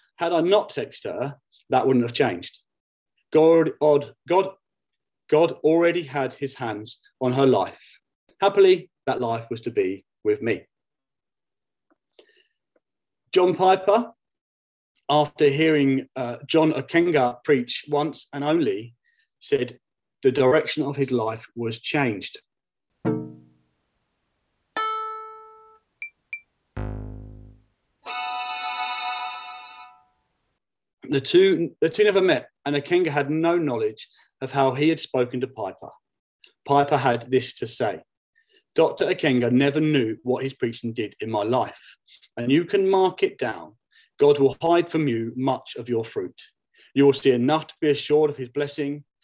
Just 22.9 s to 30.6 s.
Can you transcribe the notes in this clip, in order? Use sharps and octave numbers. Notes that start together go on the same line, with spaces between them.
B2 D3 F3 A#3 D#4 A4
A4
D7
D7
G#1
F#5 A5 B5 D#6 E6